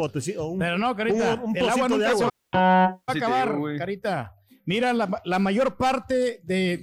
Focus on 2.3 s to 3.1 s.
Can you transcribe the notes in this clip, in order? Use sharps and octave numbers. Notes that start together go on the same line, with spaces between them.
F#3